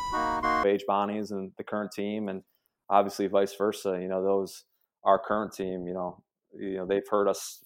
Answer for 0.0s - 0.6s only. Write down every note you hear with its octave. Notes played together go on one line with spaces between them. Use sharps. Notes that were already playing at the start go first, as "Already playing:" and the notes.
Already playing: B5
A#3 D#4 F#4
A#3 D#4 F#4 C6